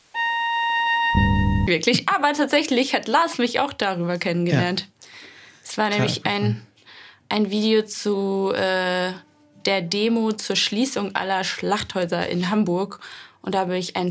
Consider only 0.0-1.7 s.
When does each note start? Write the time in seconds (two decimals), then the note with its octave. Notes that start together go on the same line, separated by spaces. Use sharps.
0.16 A#5
1.15 D1 G2